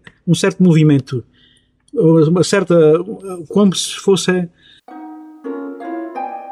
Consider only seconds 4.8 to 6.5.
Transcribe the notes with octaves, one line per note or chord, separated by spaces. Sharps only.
D#4 F#5
C#4 F4 A4 A#4
E4 F4 C#5 F5
D5 D#5 G5 G#5